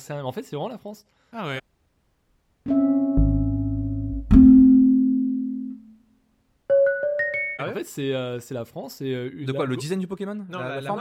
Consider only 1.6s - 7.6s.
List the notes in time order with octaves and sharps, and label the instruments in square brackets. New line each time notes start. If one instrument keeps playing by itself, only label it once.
[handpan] C4 C#4 E5
[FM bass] G#1
[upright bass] A3 C4
[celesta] C#5
F#6
D5
A#6
C#7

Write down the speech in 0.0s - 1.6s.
sais rien. En fait, c'est vraiment la France. Ah ouais.